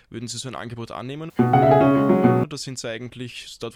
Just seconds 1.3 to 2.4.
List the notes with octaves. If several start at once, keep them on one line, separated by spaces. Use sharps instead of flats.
B2
C#3 F#5
E5
C#3 G#4
C#3 C#4
G#3
F#3
B2